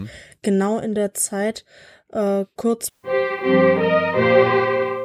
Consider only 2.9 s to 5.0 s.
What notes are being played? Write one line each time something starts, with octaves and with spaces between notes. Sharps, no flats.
G4 C5
G2 F3 C4 G4 C5
A#4 D#5
A#2 A#3 G4 C5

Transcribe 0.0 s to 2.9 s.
mhm. genau in der Zeit, äh, kurz